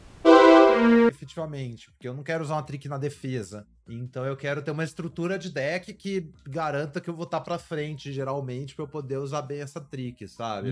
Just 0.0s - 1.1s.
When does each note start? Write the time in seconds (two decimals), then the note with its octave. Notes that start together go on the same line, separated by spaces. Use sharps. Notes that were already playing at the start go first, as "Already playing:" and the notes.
0.24 E4 G4 B4 C5
0.69 A#3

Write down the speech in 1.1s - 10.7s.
efetivamente. Porque eu não quero usar uma trick na defesa. Então eu quero ter uma estrutura de deck que garanta que eu vou estar tá pra frente, geralmente, pra eu poder usar bem essa trick, sabe?